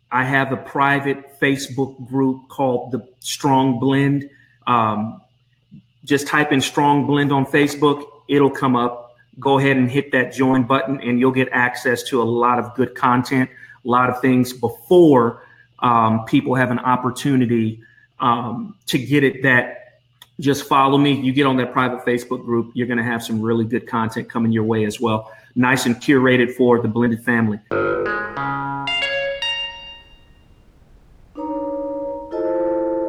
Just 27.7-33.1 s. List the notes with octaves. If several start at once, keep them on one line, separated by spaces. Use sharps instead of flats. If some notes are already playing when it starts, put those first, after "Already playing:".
G1
G#3
C#3
F5
C#5
A#5
D4 D#4 B4 C#5 A#5
E4 F4 A4 C5 D#5 A5